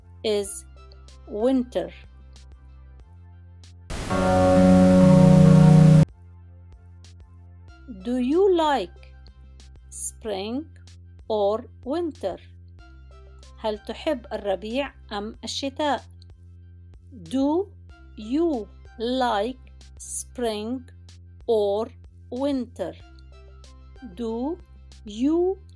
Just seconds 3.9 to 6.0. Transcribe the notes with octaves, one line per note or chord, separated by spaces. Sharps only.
F#2
F#3
D#3
F#2